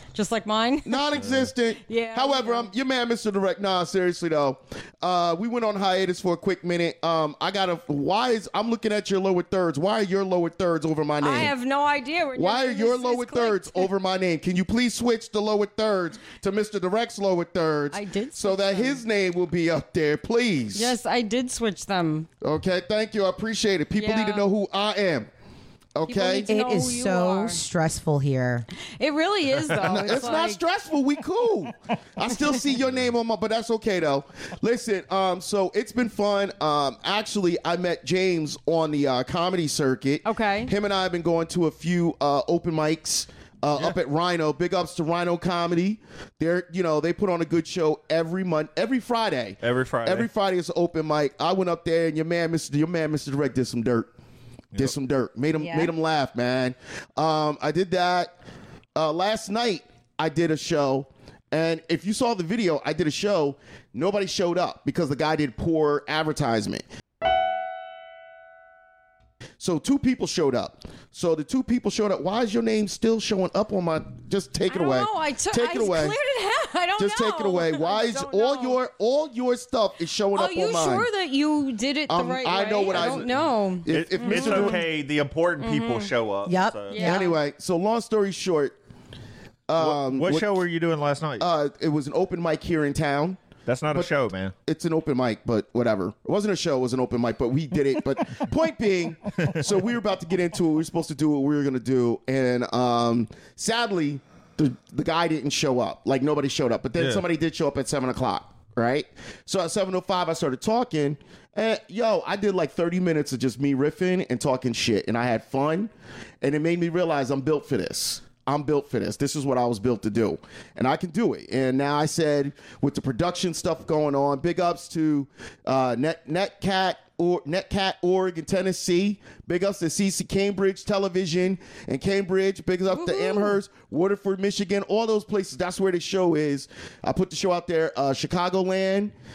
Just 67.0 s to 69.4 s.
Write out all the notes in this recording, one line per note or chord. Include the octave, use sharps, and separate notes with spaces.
E5 F#5